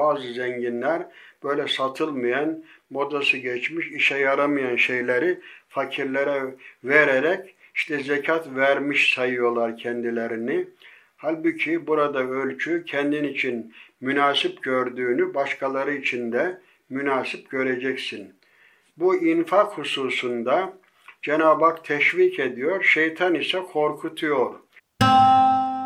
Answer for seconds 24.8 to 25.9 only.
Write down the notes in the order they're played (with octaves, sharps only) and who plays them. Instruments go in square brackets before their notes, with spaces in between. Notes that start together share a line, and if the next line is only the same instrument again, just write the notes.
[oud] C4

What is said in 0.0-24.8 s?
bazı zenginler böyle satılmayan modası geçmiş, işe yaramayan şeyleri fakirlere vererek işte zekat vermiş sayıyorlar kendilerini. Halbuki burada ölçü kendin için münasip gördüğünü başkaları için de münasip göreceksin. Bu infak hususunda Cenab-ı Hak teşvik ediyor, şeytan ise korkutuyor.